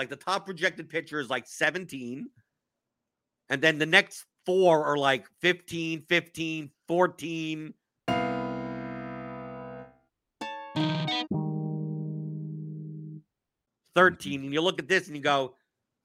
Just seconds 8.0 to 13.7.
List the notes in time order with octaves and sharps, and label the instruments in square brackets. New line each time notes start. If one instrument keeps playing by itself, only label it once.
[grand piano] C2 B3 F5 C7 F7
[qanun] C#5 A5
[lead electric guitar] D#3 F3 [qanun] D#4 G5
[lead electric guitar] B4 F#5 [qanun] A#5
[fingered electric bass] D#3 E3 G3 G#3